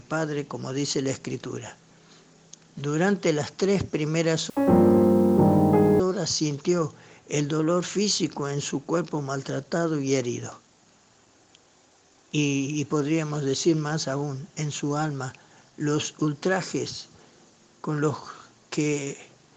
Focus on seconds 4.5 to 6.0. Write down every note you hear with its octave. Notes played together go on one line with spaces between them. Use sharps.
C#4
G2 F3 A#3 C4
G2 D#3 G#3
G#4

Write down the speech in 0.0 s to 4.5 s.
Padre, como dice la Escritura. Durante las tres primeras